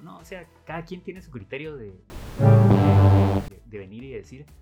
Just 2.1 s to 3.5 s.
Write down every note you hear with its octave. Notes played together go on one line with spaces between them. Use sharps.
A2 C#3 G3
G2 D3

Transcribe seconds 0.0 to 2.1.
No, o sea, cada quien tiene su criterio de,